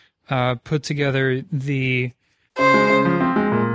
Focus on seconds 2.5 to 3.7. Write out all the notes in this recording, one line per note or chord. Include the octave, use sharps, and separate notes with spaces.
C#3 C5
G#3
C#3
F3
C4
G#3
A#2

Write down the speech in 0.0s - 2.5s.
uh, put together the